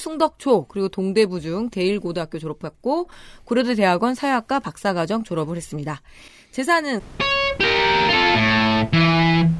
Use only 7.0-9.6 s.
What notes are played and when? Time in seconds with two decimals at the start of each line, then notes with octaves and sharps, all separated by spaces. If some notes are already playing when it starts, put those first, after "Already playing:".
7.21 C#5
7.60 G4 A#4
8.10 F4 A4
8.35 A2
8.93 E3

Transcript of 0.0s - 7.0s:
숭덕초 그리고 동대부 중 대일고등학교 졸업했고 고려대 대학원 사회학과 박사과정 졸업을 했습니다. 재산은